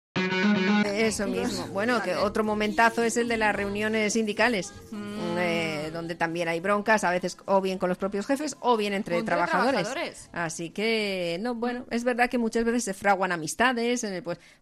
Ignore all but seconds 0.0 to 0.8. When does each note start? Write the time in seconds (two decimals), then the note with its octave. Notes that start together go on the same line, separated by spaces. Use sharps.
0.17 F#3
0.31 F#3
0.43 G#3
0.56 F#3
0.67 G#3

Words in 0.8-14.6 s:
Eso mismo. Bueno, que otro momentazo es el de las reuniones sindicales, Mm. eh, donde también hay broncas, a veces o bien con los propios jefes o bien entre, trabajadores. trabajadores. Así que, no, bueno, es verdad que muchas veces se fraguan amistades, en el, pues,